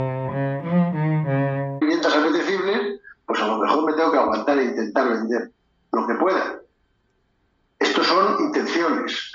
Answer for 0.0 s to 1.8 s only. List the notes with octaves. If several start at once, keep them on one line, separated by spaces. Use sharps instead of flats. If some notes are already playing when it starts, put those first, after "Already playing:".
Already playing: C3
C#3
F3
D#3
C#3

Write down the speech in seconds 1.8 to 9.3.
viviendas apetecibles, pues a lo mejor me tengo que aguantar e intentar vender lo que pueda. Estos son intenciones.